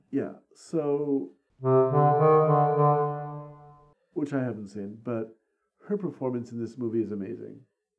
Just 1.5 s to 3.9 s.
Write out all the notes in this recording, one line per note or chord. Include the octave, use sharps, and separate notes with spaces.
C3
D3
D#3
D3
D3